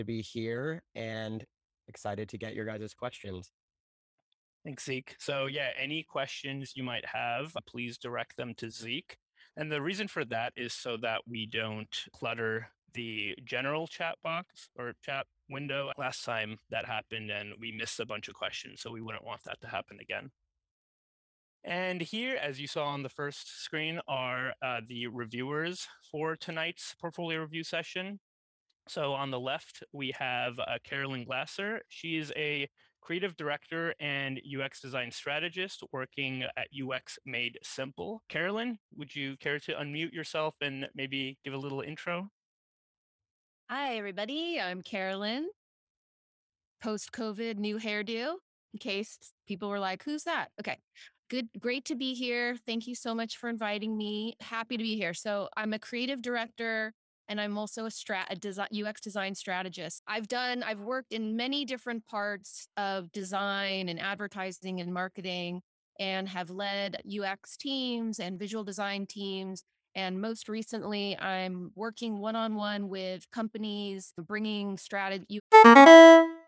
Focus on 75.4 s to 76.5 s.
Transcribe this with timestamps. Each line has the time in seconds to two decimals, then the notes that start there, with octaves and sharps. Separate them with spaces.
75.53 A4
75.64 A#3
75.75 C#4
75.86 E4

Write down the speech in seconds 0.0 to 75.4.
be here and excited to get your guys' questions. Thanks, Zeke. So, yeah, any questions you might have, please direct them to Zeke. And the reason for that is so that we don't clutter the general chat box or chat window last time that happened and we missed a bunch of questions. So we wouldn't want that to happen again. And here, as you saw on the first screen, are uh, the reviewers for tonight's portfolio review session. So on the left, we have uh, Carolyn Glasser. She is a creative director and UX design strategist working at UX Made Simple. Carolyn, would you care to unmute yourself and maybe give a little intro? Hi, everybody. I'm Carolyn. Post COVID new hairdo, in case people were like, who's that? Okay. Good, great to be here. Thank you so much for inviting me. Happy to be here. So, I'm a creative director and I'm also a, strat, a design, UX design strategist. I've done, I've worked in many different parts of design and advertising and marketing and have led UX teams and visual design teams and most recently, I'm working one on one with companies, bringing strategy,